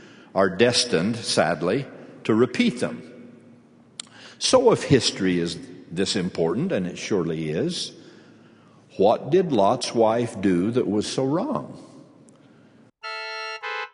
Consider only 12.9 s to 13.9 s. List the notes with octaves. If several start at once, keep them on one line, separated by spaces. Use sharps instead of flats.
A4 E5 F6
G#4 A4 B4 C5